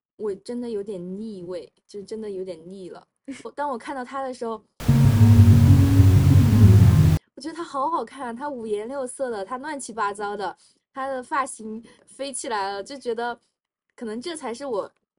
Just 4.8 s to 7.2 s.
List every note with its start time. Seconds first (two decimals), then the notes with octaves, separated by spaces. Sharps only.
4.88 C#3 A#3
5.04 G#2 A#3
5.20 G#2
5.36 F#2
5.52 C#3
5.67 G#2 C#4
5.84 G#2
5.99 F#2
6.15 C#3
6.23 C#4
6.30 G#2 C4
6.41 A#3
6.46 G#2
6.52 G#3
6.63 F2 F#3
6.78 C3 F3
6.95 D#3